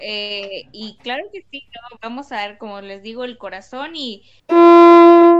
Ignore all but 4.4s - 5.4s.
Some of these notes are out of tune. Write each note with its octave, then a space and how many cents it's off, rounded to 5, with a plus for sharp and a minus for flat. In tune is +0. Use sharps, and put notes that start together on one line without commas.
F4 -40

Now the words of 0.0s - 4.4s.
Eh, y claro que sí, ¿no? Vamos a ver, como les digo, el corazón y,